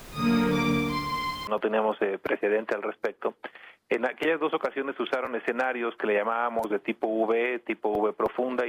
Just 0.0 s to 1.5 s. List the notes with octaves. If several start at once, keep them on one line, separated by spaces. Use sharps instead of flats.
D2 D3 F#3 A#3 D#6
D6
C6